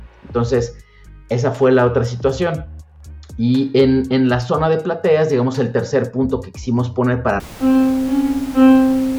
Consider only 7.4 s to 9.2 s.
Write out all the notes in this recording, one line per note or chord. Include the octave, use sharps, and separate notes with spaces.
C4
C#4
C4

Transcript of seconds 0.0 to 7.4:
Entonces, esa fue la otra situación. Y en, en la zona de plateas, digamos, el tercer punto que quisimos poner para